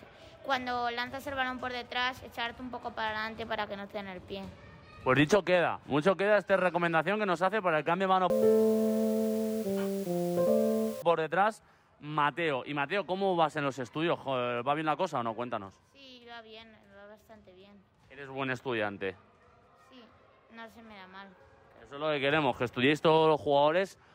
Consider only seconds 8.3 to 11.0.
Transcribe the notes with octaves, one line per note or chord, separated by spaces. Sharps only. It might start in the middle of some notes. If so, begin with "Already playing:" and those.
Already playing: A3 C5 D5
A4
G3
F3
C5
A3 D5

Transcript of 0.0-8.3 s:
cuando lanzas el balón por detrás, echarte un poco para adelante para que no te den el pie. Pues dicho queda, mucho queda esta recomendación que nos hace para el cambio de mano